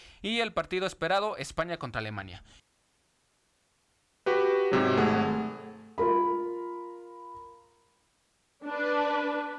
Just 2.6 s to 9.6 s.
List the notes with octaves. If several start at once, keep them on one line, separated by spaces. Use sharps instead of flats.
F#4 G4 B4
G#2 C3 F#3
G#1 A3 G#4 F#5
F4 A#4 B5
D4 B4